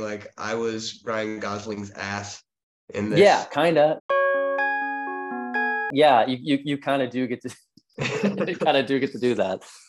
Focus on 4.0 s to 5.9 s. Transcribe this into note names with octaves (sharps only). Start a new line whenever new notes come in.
F#4 C#5 C#6
C#4
A4 G#5 G#6
C#4
F#4
B3
A4 G#5 G#6